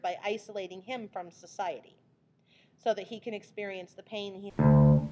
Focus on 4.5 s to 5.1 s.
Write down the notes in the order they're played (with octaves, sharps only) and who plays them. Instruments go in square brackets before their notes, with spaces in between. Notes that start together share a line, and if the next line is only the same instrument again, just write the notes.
[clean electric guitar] D2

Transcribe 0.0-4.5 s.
by isolating him from society so that he can experience the pain he